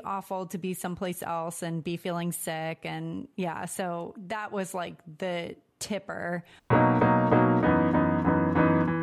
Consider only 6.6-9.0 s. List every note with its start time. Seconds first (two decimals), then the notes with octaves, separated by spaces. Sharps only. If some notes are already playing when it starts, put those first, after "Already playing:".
6.70 B2 F#3 A#3 D#4
7.01 B2 F#3 A#3 D#4
7.31 B2 F#3 A#3 D#4
7.63 F#2 E3 B3 D#4
7.93 F#2 E3 B3 D#4
8.25 F#2 E3 B3 D#4
8.55 F#2 E3 B3 D#4
8.88 E3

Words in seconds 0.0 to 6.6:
awful to be someplace else and be feeling sick and yeah so that was like the tipper